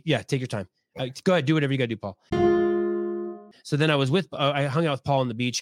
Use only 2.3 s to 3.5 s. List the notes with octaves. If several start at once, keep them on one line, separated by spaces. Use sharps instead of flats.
G#3 F4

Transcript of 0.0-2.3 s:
Yeah, take your time. Uh, go ahead, do whatever you got to do, Paul.